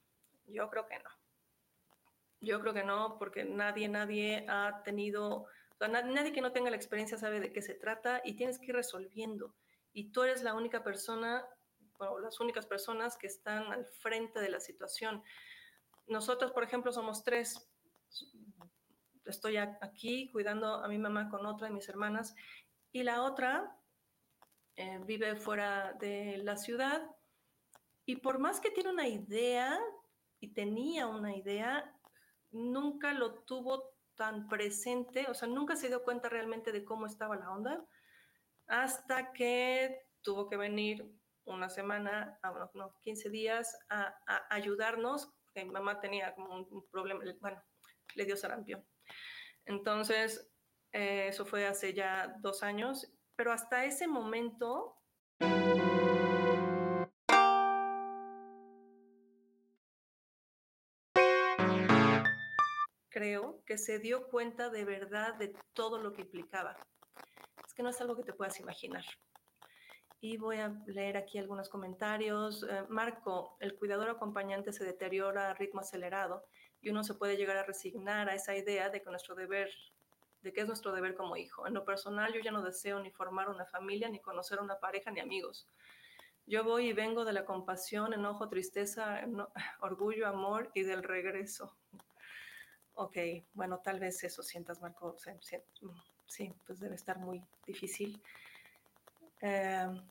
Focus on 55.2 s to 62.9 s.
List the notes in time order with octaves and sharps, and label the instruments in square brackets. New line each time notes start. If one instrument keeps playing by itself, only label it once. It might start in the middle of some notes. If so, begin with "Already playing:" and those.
[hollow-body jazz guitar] G2 F#3 E4 [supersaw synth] B4
[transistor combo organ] F3 F#4 C5
[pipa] A#3 G4
[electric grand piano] F#4 C5 C#7 D#7
G#2 F#3
A2 C#3 A3
A6
D6